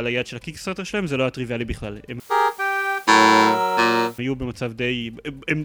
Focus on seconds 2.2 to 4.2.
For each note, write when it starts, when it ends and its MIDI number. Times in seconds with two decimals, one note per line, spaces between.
2.30 2.48 67
2.30 2.48 68
2.30 2.48 70
2.59 2.98 67
2.59 2.98 79
3.08 3.53 45
3.08 4.06 54
3.08 4.06 70
3.08 4.06 88
3.78 4.06 46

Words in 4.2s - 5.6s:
היו במצב די... הם, הם,